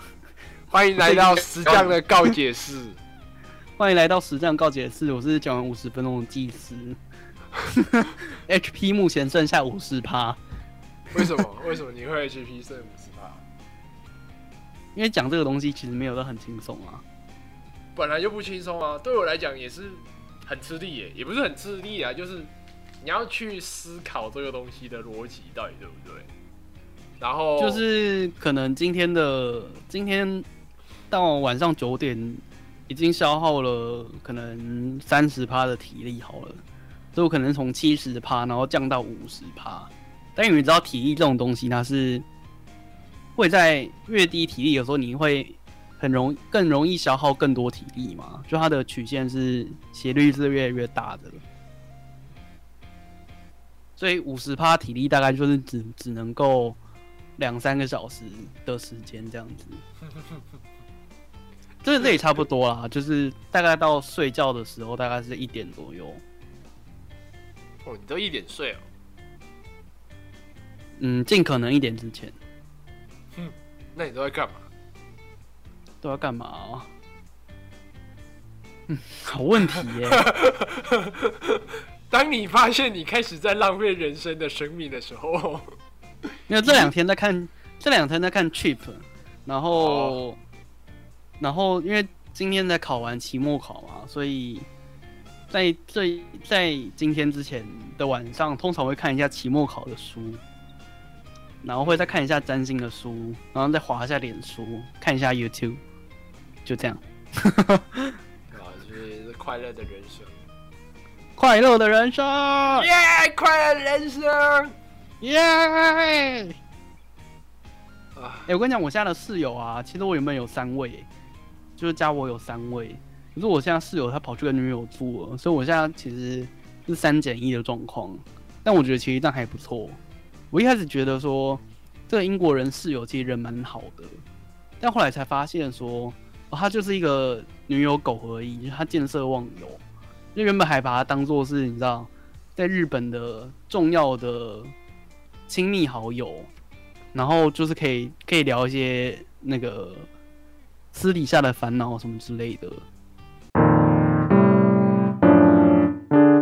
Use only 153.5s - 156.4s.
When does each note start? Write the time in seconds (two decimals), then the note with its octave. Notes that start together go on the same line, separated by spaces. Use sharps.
153.55 F2 A#2 D#3
154.30 A2 C3 G3
155.22 F#2 A2 F3 C#4 D4
156.11 D3 D4 G#4